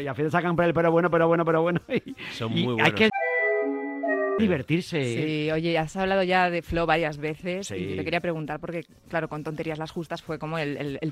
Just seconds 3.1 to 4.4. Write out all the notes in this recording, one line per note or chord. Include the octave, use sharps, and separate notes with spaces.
G5
B4 E5
G#4
C#4
C#4
E5
G4 D#5